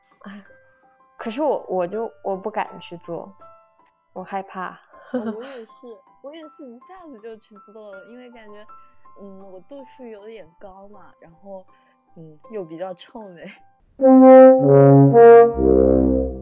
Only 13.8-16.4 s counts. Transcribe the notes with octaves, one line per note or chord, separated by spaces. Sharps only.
C4
C#3
A#3
C2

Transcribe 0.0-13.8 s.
哎，可是我我就我不敢去做，我害怕。我 也是，我也是一下子就去做了，因为感觉，嗯，我度数有点高嘛，然后，嗯，又比较臭美，